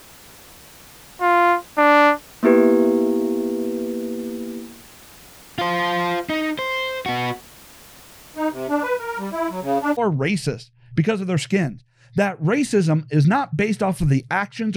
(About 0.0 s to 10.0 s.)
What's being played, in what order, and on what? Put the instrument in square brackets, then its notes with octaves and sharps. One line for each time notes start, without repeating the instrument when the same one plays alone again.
[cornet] F4
D4
[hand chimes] A#3 B3 E4 G4 B4
[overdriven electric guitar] F4 C5
D#4
C5
B3 F#4
[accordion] D#4
C3
D4
B4
A#4
G3
E4
F#3
C#3
D4